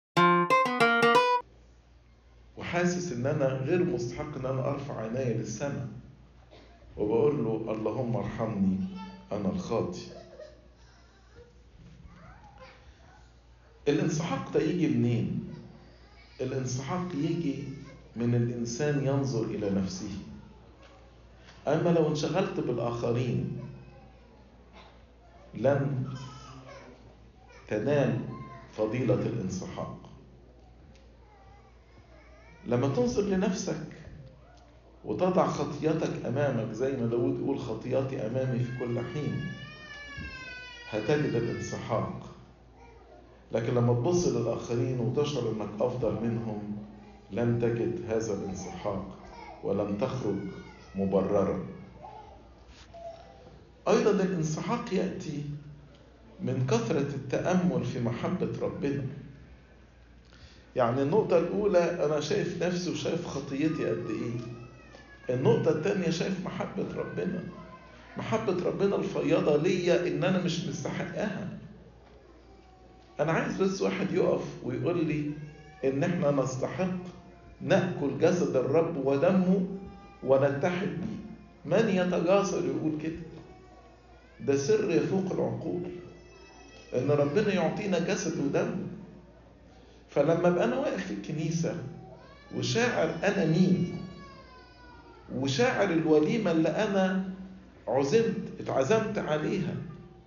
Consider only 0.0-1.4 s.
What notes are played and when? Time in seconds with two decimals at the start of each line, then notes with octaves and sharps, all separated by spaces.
0.17 F3
0.50 C5
0.65 B3
0.80 A#3
1.02 A#3
1.15 B4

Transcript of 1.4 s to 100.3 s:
وحاسس إن أنا غير مستحق إن أنا أرفع عيني للسماء. وبقول له اللهم ارحمني أنا الخاطي. الانسحاق ده يجي منين؟ الانسحاق يجي من الإنسان ينظر إلى نفسه. أما لو انشغلت بالآخرين لن تنال فضيلة الانسحاق. لما تنظر لنفسك وتضع خطيتك أمامك زي ما داود يقول خطياتي أمامي في كل حين هتجد الانسحاق. لكن لما تبص للآخرين وتشعر أنك أفضل منهم لن تجد هذا الانسحاق ولن تخرج مبررا. أيضا الانسحاق يأتي من كثرة التأمل في محبة ربنا. يعني النقطة الأولى أنا شايف نفسي وشايف خطيتي قد إيه. النقطة الثانية شايف محبة ربنا. محبة ربنا الفياضة ليا إن أنا مش مستحقها. أنا عايز بس واحد يقف ويقول لي إن إحنا نستحق نأكل جسد الرب ودمه ونتحد بيه. من يتجاسر يقول كده؟ ده سر يفوق العقول. إن ربنا يعطينا جسد ودم فلما ابقى أنا واقف في الكنيسة وشاعر أنا مين وشاعر الوليمة اللي أنا عزمت اتعزمت عليها